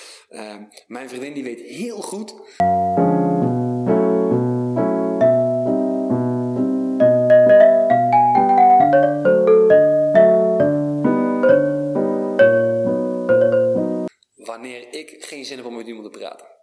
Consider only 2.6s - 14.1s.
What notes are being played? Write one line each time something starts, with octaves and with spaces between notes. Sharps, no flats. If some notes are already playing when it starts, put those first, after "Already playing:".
Already playing: F#2 F5
D3 F3 G#3 C#4
B2
F#3 A3 C#4 E4
B2
F#3 A3 C#4 E4
B2 E5
G3 C4 D#4
B2
G3 C4 D#4
B2 D#5
D#5
G3 B3 D#5
E5
B2 F5
G#5
G3 B3 G5
G5
F#5
F#5
D3 F5
C#5
D5
F#3 A3 C5
A4
D3 D#5
F#3 A3 E5
D3 D5
G3 B3 D#4
C5
D3 C#5
G3 B3 D#4
A#2 C#5
F#3 B3 D#4
A#2 C5
C#5
C5
F#3 B3 D#4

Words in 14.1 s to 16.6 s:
wanneer ik geen zin heb om met iemand te praten.